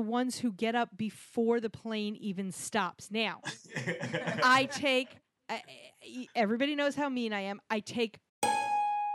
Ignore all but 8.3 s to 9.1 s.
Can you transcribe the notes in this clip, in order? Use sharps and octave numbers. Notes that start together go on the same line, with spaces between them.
G#5